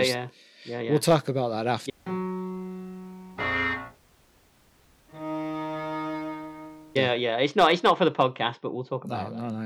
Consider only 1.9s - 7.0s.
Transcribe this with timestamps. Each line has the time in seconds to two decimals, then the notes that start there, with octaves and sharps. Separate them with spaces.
2.06 F#3
3.38 A#1 F2 C4 G#4
5.12 D#3 D#4